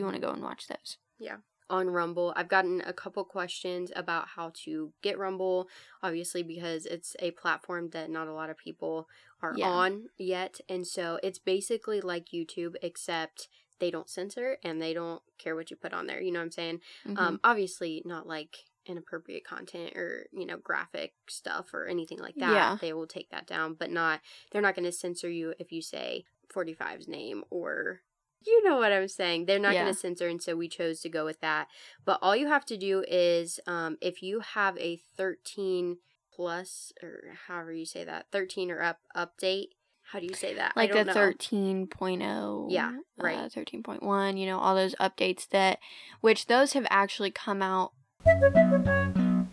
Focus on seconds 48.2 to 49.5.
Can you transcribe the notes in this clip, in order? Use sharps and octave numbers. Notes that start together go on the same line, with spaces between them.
F#2 E5
C#5
F#3 B3 E5
C#5
F#2 C#5
F#3 B3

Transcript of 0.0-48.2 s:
you want to go and watch those. Yeah on Rumble. I've gotten a couple questions about how to get Rumble, obviously, because it's a platform that not a lot of people are yeah. on yet. And so it's basically like YouTube, except they don't censor and they don't care what you put on there. You know what I'm saying? Mm-hmm. Um, obviously, not like inappropriate content or you know graphic stuff or anything like that yeah. they will take that down but not they're not going to censor you if you say 45's name or you know what I'm saying. They're not yeah. going to censor, and so we chose to go with that. But all you have to do is, um, if you have a 13 plus, or however you say that, 13 or up update. How do you say that? Like the 13.0. Yeah, uh, right. Uh, 13.1, you know, all those updates that, which those have actually come out